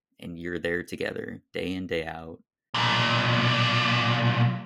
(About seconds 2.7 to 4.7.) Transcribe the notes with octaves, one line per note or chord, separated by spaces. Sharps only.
B1 A#2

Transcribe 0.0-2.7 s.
and you're there together day in, day out,